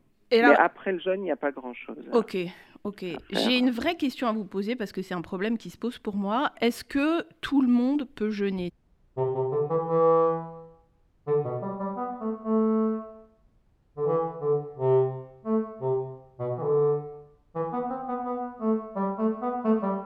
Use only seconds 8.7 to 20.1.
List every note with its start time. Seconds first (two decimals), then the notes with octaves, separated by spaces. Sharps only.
9.17 C3
9.35 C3
9.52 D3
9.70 E3
9.88 E3
11.27 D3
11.45 B2
11.62 G3
11.80 G3
11.97 B3
12.21 A3
12.44 A3
13.97 D3
14.07 E3
14.41 D3
14.77 C3
15.46 A3
15.82 C3
16.40 B2
16.58 E3
16.63 D3
17.56 E3
17.73 B3
17.90 C4
18.09 B3
18.26 B3
18.61 A3
18.96 G3
19.19 A3
19.42 B3
19.65 A3
19.83 G3